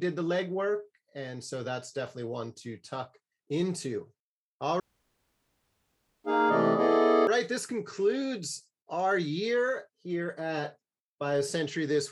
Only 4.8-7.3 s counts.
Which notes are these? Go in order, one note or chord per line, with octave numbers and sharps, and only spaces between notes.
A#3 D#4 G#4 F5
C3 E3 A3 D5 D#5
B3 E4 G#4 A4 D5 D#5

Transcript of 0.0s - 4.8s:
did the legwork. And so that's definitely one to tuck into. All